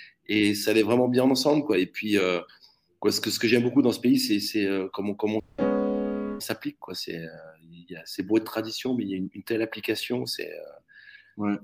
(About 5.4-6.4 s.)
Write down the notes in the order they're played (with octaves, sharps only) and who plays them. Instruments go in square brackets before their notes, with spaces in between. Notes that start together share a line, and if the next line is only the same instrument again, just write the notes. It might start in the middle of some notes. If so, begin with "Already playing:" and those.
[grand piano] G#3 B3 C#4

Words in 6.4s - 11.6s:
s'applique quoi. C'est il y a c'est beau de tradition mais il y a une, telle application c'est ouais.